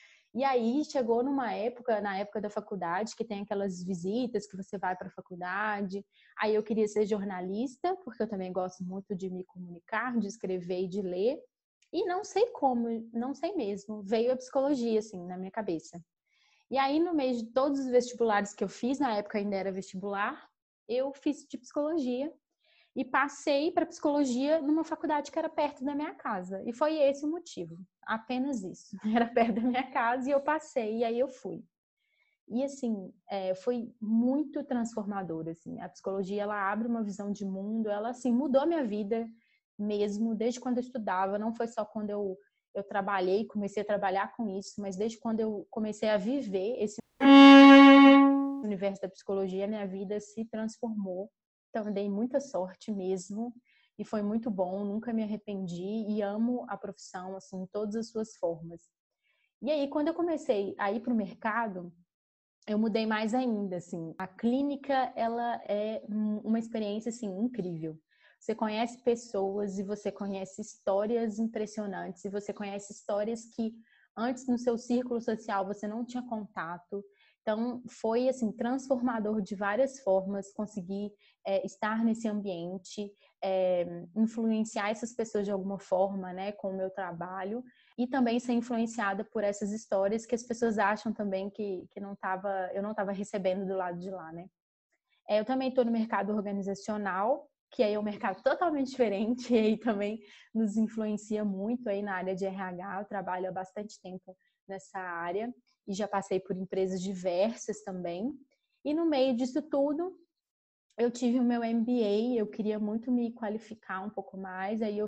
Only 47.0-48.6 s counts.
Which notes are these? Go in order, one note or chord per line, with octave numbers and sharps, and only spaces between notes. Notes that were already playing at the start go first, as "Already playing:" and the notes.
C#4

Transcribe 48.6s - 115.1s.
universo da psicologia, minha vida se transformou. Então, eu dei muita sorte mesmo e foi muito bom, nunca me arrependi e amo a profissão assim em todas as suas formas. E aí quando eu comecei a ir para o mercado, eu mudei mais ainda, assim. A clínica, ela é uma experiência assim incrível. Você conhece pessoas e você conhece histórias impressionantes e você conhece histórias que antes no seu círculo social você não tinha contato. Então, foi assim transformador de várias formas conseguir é, estar nesse ambiente, é, influenciar essas pessoas de alguma forma, né, com o meu trabalho e também ser influenciada por essas histórias que as pessoas acham também que, que não tava, eu não estava recebendo do lado de lá, né. É, eu também estou no mercado organizacional, que aí é um mercado totalmente diferente e aí também nos influencia muito aí na área de RH. Eu trabalho há bastante tempo nessa área e já passei por empresas diversas também. E no meio disso tudo, eu tive o meu MBA, eu queria muito me qualificar um pouco mais, aí eu